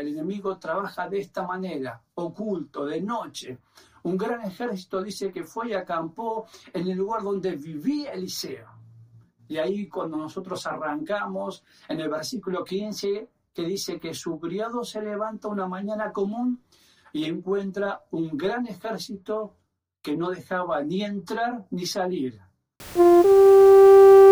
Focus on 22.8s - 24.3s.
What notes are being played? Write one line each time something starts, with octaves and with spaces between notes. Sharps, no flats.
F4
G4